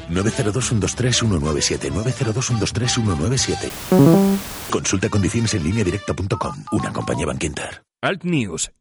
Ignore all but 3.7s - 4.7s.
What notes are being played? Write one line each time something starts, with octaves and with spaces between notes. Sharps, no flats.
F#3
C#3
E3
G3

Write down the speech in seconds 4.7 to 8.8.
Consulta condiciones en línea directa.com. Una compañía Bankinter. Alt News.